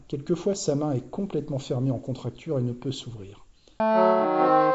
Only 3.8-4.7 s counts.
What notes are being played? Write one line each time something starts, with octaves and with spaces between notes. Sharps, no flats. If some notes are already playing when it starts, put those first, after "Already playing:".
Already playing: A3
F#3
D#3
C4